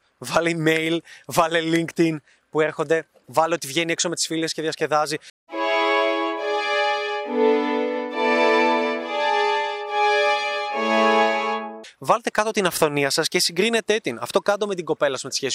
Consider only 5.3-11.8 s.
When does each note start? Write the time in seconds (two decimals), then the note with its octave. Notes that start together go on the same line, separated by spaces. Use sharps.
5.52 E4 G#4 C#5
6.39 G#4 D5 G#5
7.27 B3 D4 A4
8.14 B3 E4 A4 D5 A5
9.00 G#4 D5 A5
9.88 G#4 D5 G#5
10.75 A3 E4 G#4 C#5 G#5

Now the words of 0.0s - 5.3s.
βάλε email, βάλε LinkedIn που έρχονται. Βάλε ότι βγαίνει έξω με τις φίλες και διασκεδάζει.